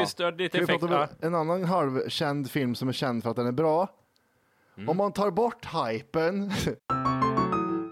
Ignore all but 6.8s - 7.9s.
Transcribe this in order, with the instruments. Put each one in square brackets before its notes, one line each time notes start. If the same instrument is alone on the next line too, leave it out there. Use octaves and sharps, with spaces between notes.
[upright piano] C3 E6
C3 C#6
A3 C6
F#3 C#6
E3 D#6
A2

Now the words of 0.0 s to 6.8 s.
tyckte lite Ska vi effekt. prata om Ja. en annan halvkänd film som är känd för att den är bra? Mm. Om man tar bort hypen,